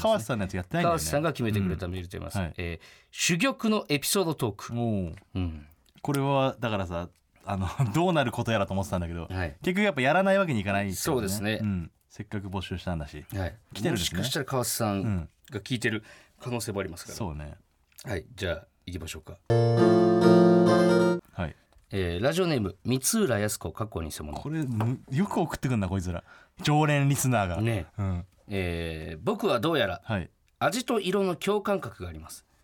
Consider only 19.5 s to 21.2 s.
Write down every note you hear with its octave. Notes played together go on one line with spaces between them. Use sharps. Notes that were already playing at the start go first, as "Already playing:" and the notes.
Already playing: A#2 A4
A2 F3
A2 F3 A#4
A2 F3 C5
C5
A#4
A#4